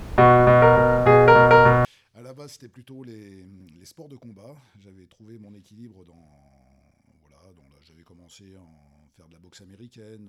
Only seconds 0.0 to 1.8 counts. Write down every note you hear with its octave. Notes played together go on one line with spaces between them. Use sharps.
B2 F#4
B2
A#4
B2
B2 G#4
A#4
B2
A#4
B2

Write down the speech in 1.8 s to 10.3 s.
À la base, c'était plutôt les, sports de combat. J'avais trouvé mon équilibre dans. Voilà, j'avais commencé à en faire de la boxe américaine.